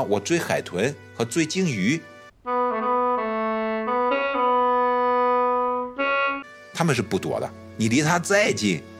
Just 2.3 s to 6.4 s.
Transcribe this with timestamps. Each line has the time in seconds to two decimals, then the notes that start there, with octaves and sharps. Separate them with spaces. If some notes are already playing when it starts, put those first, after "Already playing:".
2.46 B3
2.72 A3
2.82 B3
3.17 A3
3.87 B3
4.11 C#4
4.34 B3
5.98 C#4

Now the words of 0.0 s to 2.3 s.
我追海豚和追鲸鱼，